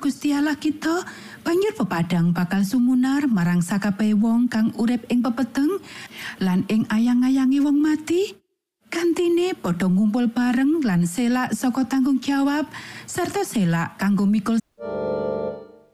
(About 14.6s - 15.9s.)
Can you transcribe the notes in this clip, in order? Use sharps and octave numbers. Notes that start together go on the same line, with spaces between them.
D2 G#2 G3 A3 A#4 D5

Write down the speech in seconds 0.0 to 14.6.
Gusti Allah kita, banjur pepadang bakal sumunar marang sakabeh wong kang urip ing pepeteng lan ing ayang-ayangi wong mati. Kantine padha ngumpul bareng lan selak saka tanggung jawab serta selak kanggo mikul